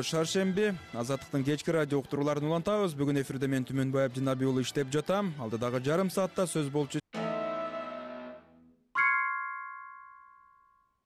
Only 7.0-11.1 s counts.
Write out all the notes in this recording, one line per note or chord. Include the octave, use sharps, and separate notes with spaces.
E2 A3 B3 D#4 F4 D#5 E5
C6 C#6 F6 G#6 C7 C#7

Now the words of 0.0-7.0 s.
шаршемби. Азаттыктын кечки радио уктурууларын улантабыз. Бүгүн эфирде мен түмөнбаев динабий уулу иштеп жатам. Алдыдагы жарым саатта сөз болчу